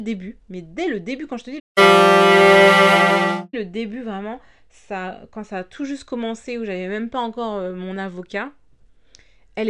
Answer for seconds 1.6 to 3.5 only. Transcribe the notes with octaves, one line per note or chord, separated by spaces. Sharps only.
F3 G3